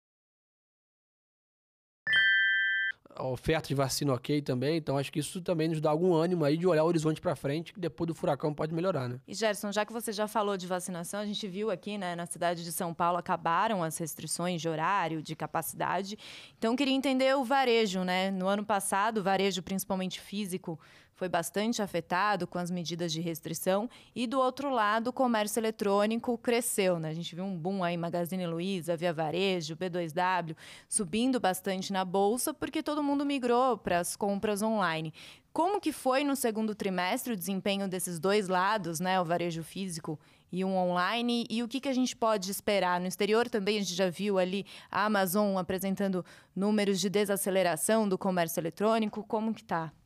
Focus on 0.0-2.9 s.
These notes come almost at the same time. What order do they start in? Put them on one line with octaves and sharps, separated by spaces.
A6 B6 G7 G6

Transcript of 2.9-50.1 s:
a oferta de vacina ok também, então acho que isso também nos dá algum ânimo aí de olhar o horizonte para frente, que depois do furacão pode melhorar, né? E Gerson, já que você já falou de vacinação, a gente viu aqui, né, na cidade de São Paulo acabaram as restrições de horário, de capacidade. Então queria entender o varejo, né? No ano passado, o varejo principalmente físico foi bastante afetado com as medidas de restrição e do outro lado o comércio eletrônico cresceu, né? A gente viu um boom aí Magazine Luiza, Via Varejo, B2W subindo bastante na bolsa porque todo mundo migrou para as compras online. Como que foi no segundo trimestre o desempenho desses dois lados, né, o varejo físico e um online, e o que, que a gente pode esperar? No exterior também a gente já viu ali a Amazon apresentando números de desaceleração do comércio eletrônico, como que tá?